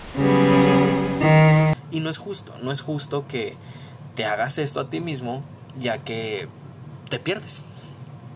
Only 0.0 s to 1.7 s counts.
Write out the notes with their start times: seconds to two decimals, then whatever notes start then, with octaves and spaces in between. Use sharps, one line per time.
0.16 C#3 F#3 G3 B3 G#4
1.20 D#3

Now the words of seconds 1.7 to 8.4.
Y no es justo, no es justo que te hagas esto a ti mismo, ya que te pierdes.